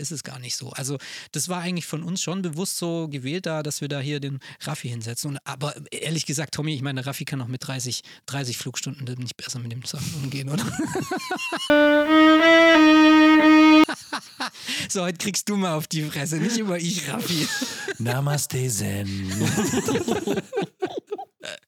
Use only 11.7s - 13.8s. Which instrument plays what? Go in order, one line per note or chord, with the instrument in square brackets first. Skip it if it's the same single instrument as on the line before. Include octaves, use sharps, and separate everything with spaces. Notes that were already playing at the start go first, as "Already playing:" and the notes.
Already playing: [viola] D4
D#4
E4
D#4
D#4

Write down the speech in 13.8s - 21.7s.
so, heute kriegst du mal auf die Fresse, nicht über ich, Raffi. Namaste Zen.